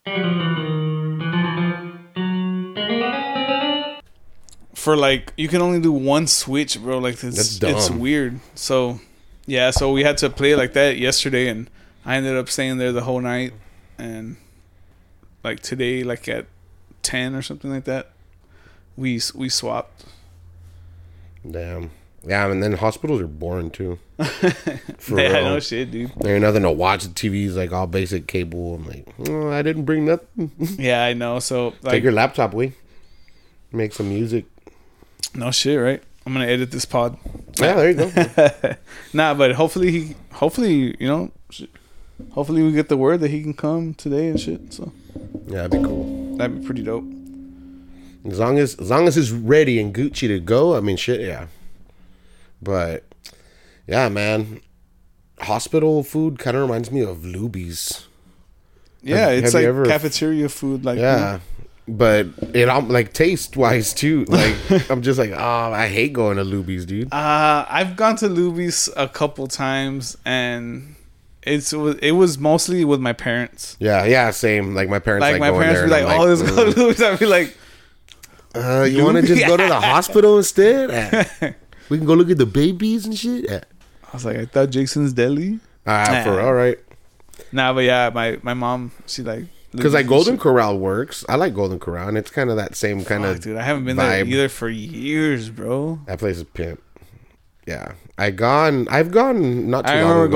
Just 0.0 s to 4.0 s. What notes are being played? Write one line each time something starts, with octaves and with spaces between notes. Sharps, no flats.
G3
F#3
F3
E3
D#3
E3
F3
E3
F3
F#3
G#3
A#3
B3
C#4
C4
C#4
D4